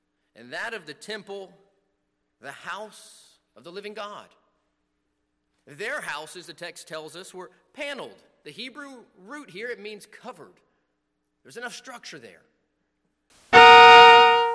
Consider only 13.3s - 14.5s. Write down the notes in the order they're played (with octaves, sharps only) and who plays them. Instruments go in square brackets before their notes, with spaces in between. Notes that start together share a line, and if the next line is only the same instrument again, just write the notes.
[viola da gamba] A#4 [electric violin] F#5 D#6